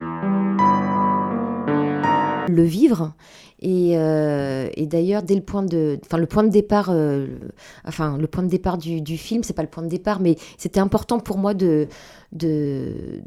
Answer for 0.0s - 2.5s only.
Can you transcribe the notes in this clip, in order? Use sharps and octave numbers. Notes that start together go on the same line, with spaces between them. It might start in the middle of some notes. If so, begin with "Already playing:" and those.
Already playing: E2
G3
G1 B5
G1
A#3
D3
G#1 A#5